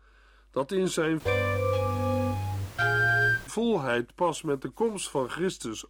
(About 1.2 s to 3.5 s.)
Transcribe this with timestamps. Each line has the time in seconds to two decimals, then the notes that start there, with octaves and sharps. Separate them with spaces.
1.25 G2 B3 C5 D5 D6
1.73 G#5
2.79 A#2 G#4 F5 G6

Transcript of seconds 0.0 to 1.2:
dat in zijn